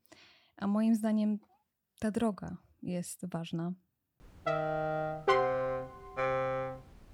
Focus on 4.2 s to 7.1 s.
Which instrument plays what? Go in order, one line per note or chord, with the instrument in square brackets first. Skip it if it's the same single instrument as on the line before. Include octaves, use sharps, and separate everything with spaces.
[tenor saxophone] D#3 [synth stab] E5
[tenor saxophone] C3 [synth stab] G4 F#5 C6
[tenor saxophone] C3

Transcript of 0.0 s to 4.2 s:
A moim zdaniem ta droga jest ważna